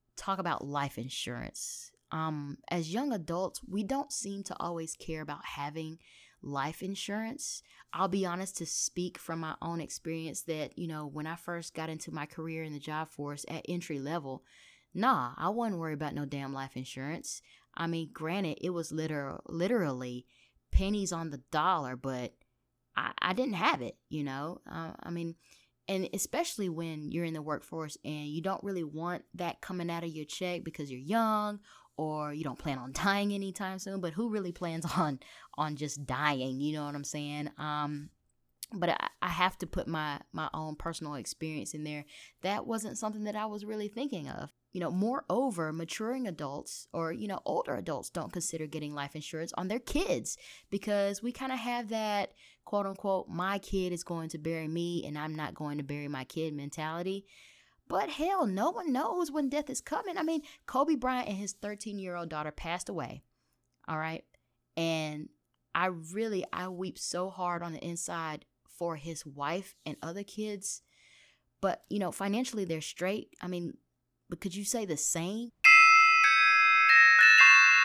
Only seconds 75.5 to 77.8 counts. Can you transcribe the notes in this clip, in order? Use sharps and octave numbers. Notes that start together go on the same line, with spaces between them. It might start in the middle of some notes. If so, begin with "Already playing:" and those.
E6 B6 C7 D#7 E7
G6 G#6 C#7 D#7
A#6 E7
F#6 A6 E7
C#6 G6 C7 E7 F7